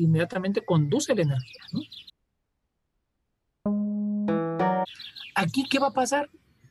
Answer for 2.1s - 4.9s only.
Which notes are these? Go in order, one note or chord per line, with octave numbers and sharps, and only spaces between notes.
G#3
E3
F#3 A#4 D5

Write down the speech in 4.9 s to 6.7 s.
Aquí, ¿qué va a pasar?